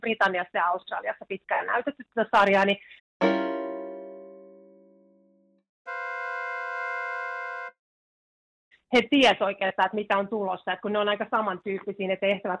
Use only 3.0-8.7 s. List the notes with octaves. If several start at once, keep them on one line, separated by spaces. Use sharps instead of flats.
G3 C#4 E4 F4 A#4
B4 C5 F5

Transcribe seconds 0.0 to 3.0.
Britanniassa ja Australiassa pitkään näytetty tätä sarjaa, niin